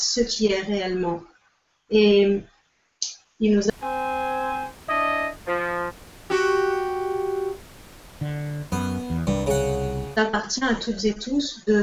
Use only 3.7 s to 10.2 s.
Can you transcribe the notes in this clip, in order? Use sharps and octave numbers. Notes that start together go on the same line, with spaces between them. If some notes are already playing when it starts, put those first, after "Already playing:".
C4 C5 G#5
D4 E4 D#5
F3
F#4 G4
D3
F#2 B3
E2
C2 G2
C#3 F#5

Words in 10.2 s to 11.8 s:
appartient à toutes et tous de